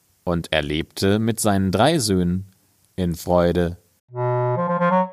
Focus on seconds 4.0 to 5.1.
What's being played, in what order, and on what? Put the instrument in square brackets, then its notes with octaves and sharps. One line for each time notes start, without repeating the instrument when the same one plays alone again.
[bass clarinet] B2
F3
F3
F3
F#3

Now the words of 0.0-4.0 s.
und er lebte mit seinen drei Söhnen in Freude